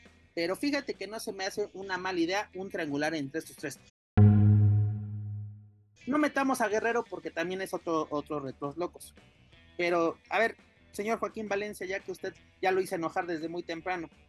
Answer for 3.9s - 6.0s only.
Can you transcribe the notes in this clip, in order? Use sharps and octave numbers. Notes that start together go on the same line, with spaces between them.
G#2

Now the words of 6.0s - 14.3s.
No metamos a Guerrero porque también es otro, otro retos locos. Pero, a ver, señor Joaquín Valencia, ya que usted ya lo hizo enojar desde muy temprano,